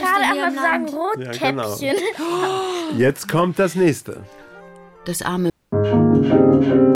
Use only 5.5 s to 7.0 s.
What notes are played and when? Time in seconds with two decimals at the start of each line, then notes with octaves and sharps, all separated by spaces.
5.72 G#2
5.91 D#3 A#3 F4
6.10 C#3
6.29 G3 C4 D#4 G#4
6.48 C#3
6.68 G3 C4